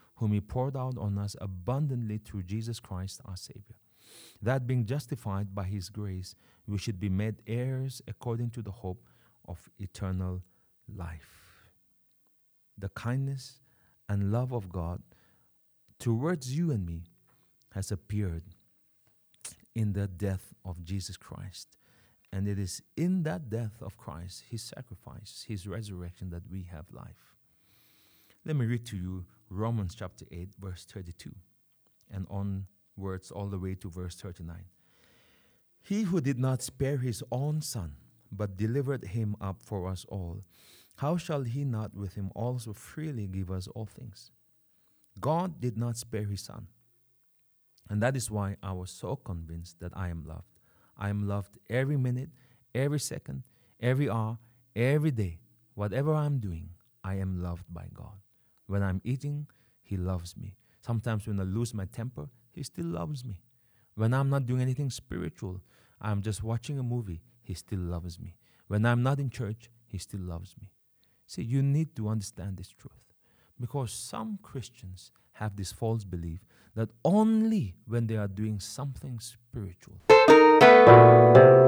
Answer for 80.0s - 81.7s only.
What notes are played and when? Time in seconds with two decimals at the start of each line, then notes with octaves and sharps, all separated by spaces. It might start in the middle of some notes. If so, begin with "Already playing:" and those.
80.10 A4 C5
80.28 D#4 A#4
80.61 A3 B3 B4
80.87 A#2 E4 F#4
81.35 C3